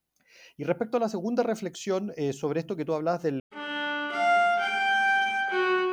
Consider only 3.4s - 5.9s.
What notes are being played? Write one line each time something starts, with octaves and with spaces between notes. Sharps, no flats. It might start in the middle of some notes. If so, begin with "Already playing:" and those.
D4
F5
G5
F#4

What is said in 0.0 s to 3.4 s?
Y respecto a la segunda reflexión eh, sobre esto que tú hablas del